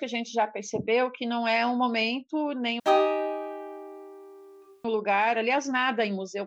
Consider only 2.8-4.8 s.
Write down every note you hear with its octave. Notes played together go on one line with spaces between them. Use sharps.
D#4 G4 G#5 D#6